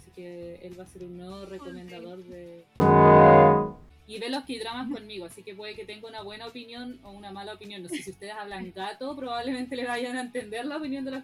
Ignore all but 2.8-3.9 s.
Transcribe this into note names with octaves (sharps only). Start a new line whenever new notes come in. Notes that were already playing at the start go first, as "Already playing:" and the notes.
Already playing: F#2 D#3 G#3 B3
C#5 F5